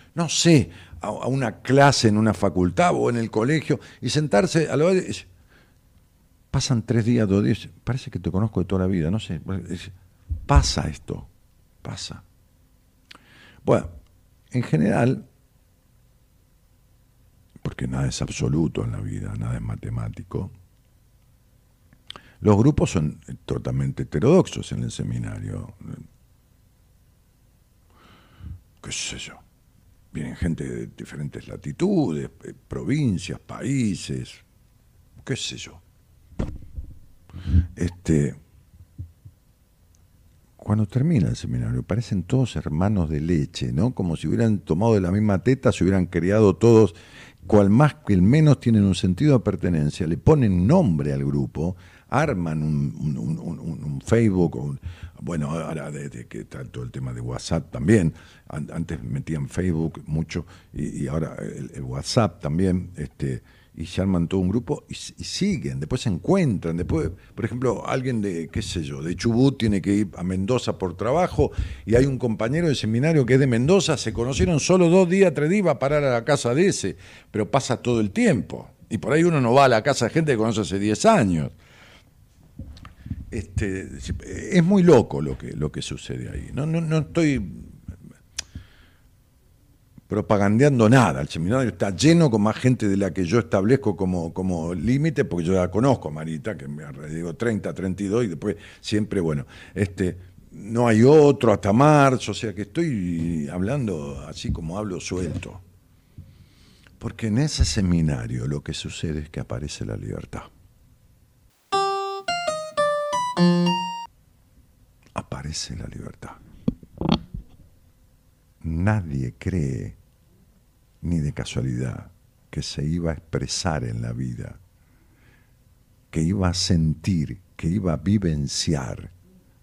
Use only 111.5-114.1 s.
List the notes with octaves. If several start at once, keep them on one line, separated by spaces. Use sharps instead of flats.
G4
F5
D#5
D5
B5
F3
A#5